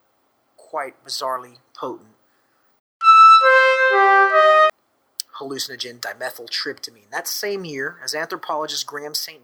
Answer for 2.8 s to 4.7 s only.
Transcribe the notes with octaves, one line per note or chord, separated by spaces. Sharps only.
E6
C5
G4
D#5